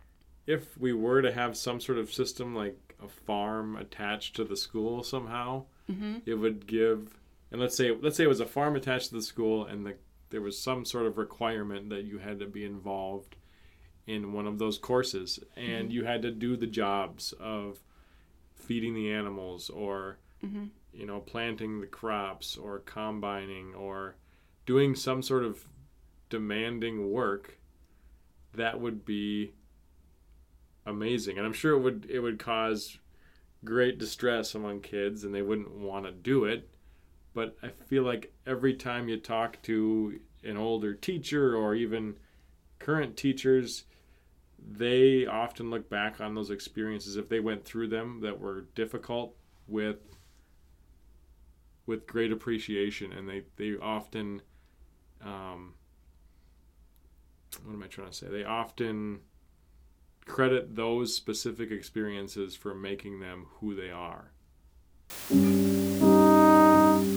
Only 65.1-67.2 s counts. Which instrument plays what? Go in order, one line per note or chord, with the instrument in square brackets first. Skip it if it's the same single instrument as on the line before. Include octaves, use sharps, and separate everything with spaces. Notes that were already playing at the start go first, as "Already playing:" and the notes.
[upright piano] G2 G3 C#4 G4
[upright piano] G2 G3 C#4 G4 [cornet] D#4
[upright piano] G2 G3 C#4 G4